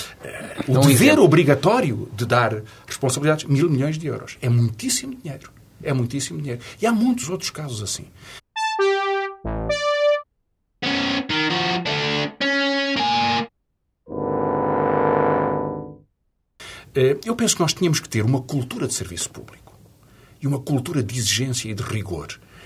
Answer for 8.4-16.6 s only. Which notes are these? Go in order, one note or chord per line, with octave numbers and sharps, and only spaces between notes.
A5
G4
A1
D5
B3 C#4
D#3
F3 F#4
A3 D4
C#4
A#3 G#5
G#1 D#2 D3 A#4 B4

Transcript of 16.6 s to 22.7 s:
Eh, Eu penso que nós tínhamos que ter uma cultura de serviço público e uma cultura de exigência e de rigor